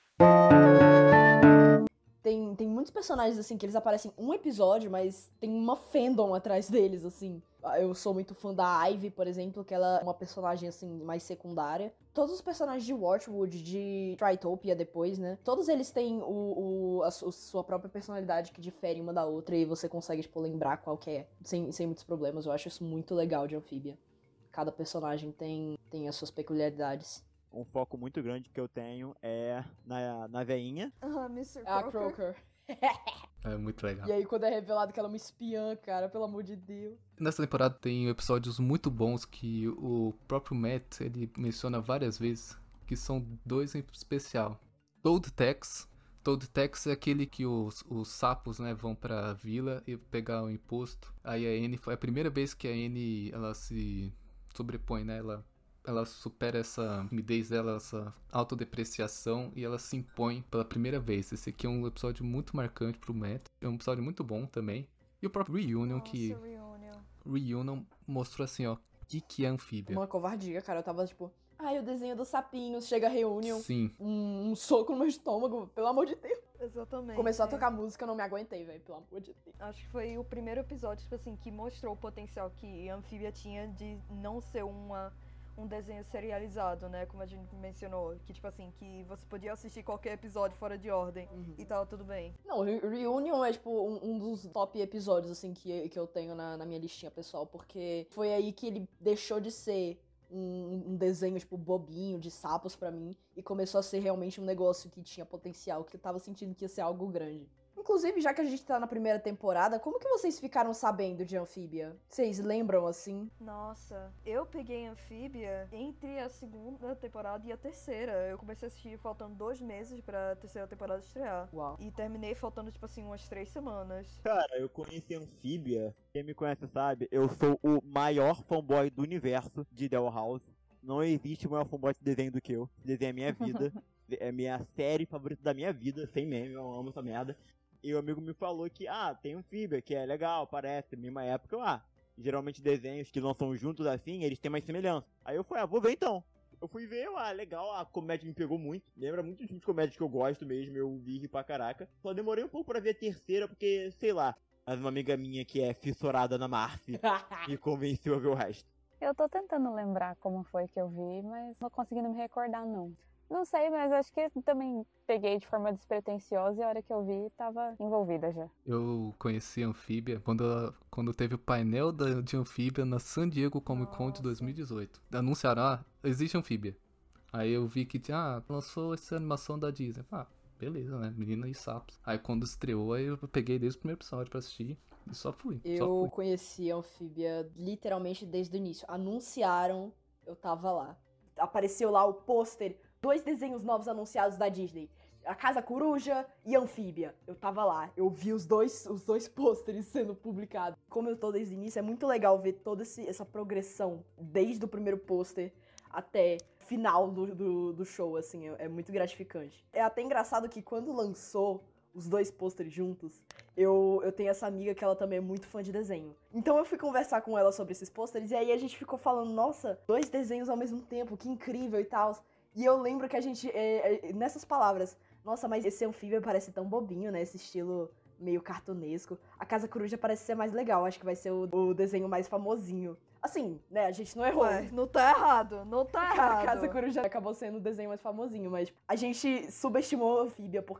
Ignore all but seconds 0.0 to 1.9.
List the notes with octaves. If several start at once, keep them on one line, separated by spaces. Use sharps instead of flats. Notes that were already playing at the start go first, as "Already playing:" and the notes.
F3 D#5
D3
C#5
D3
A3 D5
D3 D#5 E5